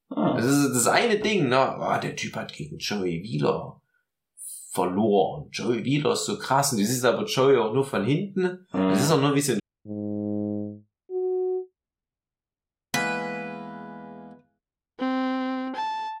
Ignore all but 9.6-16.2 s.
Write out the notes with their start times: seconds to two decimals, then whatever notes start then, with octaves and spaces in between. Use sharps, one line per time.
9.87 G#2
11.11 F#4
12.94 E2 G#3 A#3 B4
15.00 C4
15.76 A5